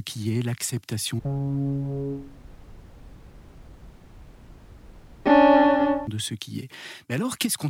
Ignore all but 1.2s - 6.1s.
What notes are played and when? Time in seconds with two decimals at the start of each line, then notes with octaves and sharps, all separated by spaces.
1.25 C#3
5.26 C#4 D4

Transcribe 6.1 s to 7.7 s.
de ce qui est. Mais alors, qu'est-ce qu'on